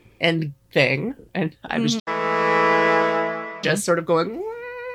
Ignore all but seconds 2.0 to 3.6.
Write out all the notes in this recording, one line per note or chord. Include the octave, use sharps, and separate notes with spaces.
E3 G#3 A3